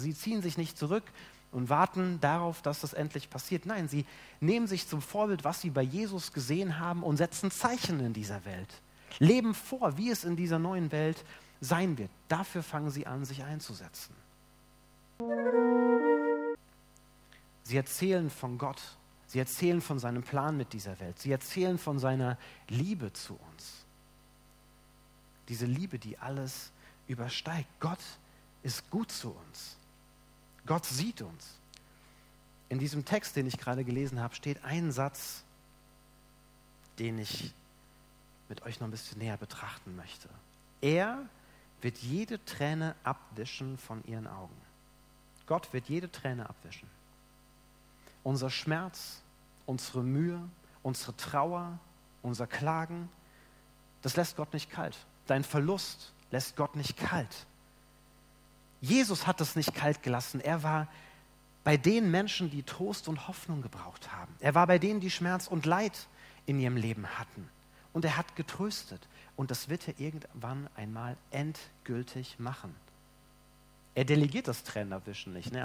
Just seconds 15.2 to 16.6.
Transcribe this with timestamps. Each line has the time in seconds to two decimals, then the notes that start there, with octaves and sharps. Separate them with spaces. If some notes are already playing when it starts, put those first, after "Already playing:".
Already playing: A#3
15.28 D5
15.36 C#5
15.44 B4
15.52 B3 A#4
16.00 D4